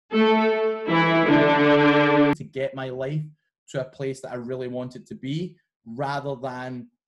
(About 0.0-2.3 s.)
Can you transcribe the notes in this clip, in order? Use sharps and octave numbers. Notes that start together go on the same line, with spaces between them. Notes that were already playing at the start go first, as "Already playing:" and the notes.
A3 A4
E3 E4
D3 D4